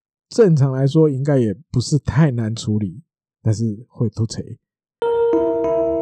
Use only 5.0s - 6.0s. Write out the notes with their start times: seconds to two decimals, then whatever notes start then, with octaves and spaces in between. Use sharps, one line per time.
5.02 A#4
5.33 E4
5.64 E4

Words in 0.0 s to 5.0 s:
正常来说应该也不是太难处理，但是会突锤，